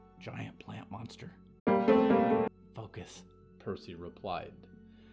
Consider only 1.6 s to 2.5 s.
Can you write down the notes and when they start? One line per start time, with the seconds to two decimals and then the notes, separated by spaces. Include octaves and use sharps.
1.67 G3 A#3
1.88 A3 C4
2.10 G3 A#3
2.30 A3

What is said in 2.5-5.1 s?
Focus, Percy replied.